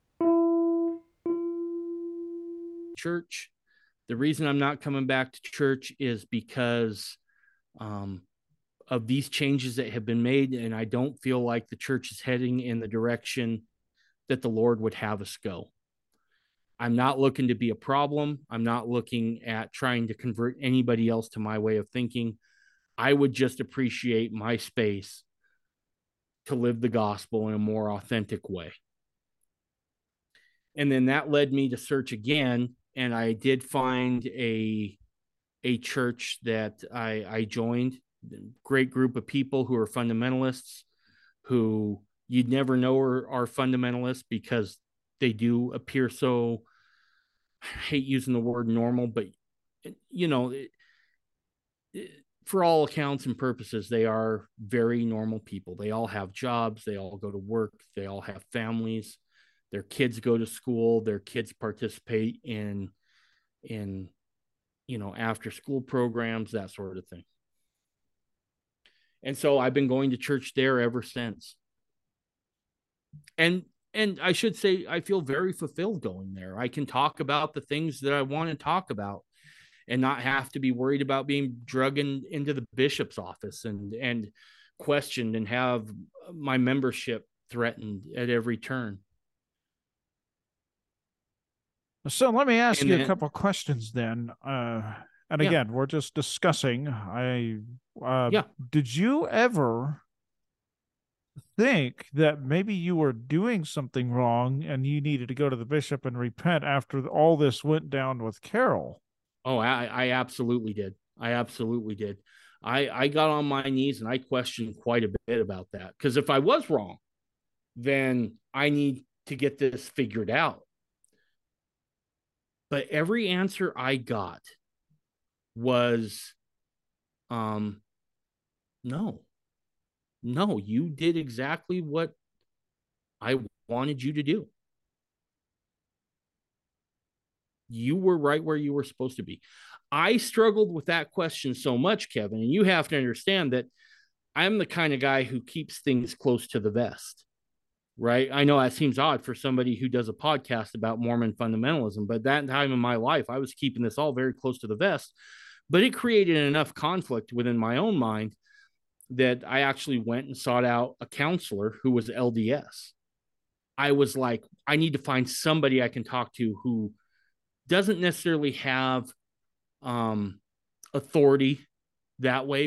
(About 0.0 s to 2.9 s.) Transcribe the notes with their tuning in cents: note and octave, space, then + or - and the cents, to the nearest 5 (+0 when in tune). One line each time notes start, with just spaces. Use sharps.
E4 +30
F4 -45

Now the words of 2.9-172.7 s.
church. The reason I'm not coming back to church is because um, of these changes that have been made. And I don't feel like the church is heading in the direction that the Lord would have us go. I'm not looking to be a problem. I'm not looking at trying to convert anybody else to my way of thinking. I would just appreciate my space to live the gospel in a more authentic way. And then that led me to search again and i did find a a church that i i joined. Great group of people who are fundamentalists who you'd never know are, are fundamentalists because they do appear so I hate using the word normal but you know it, it, for all accounts and purposes they are very normal people. They all have jobs they all go to work they all have families. Their kids go to school their kids participate in in you know after school programs that sort of thing. And so i've been going to church there ever since. And and i should say i feel very fulfilled going there. I can talk about the things that i want to talk about and not have to be worried about being drugged in, into the bishop's office and and questioned and have my membership threatened at every turn so let me ask and you then, a couple questions then. Uh, and yeah. again, we're just discussing. I uh, yeah. Did you ever think that maybe you were doing something wrong and you needed to go to the bishop and repent after all this went down with Carol? Oh, I, I absolutely did. I absolutely did. I, I got on my knees and I questioned quite a bit about that because if I was wrong, then I need to get this figured out. But every answer I got was um no. No, you did exactly what I wanted you to do. You were right where you were supposed to be. I struggled with that question so much, Kevin, and you have to understand that I'm the kind of guy who keeps things close to the vest right? I know that seems odd for somebody who does a podcast about Mormon fundamentalism, but that time in my life, I was keeping this all very close to the vest. But it created enough conflict within my own mind that I actually went and sought out a counselor who was LDS. I was like, I need to find somebody I can talk to who doesn't necessarily have um, authority that way,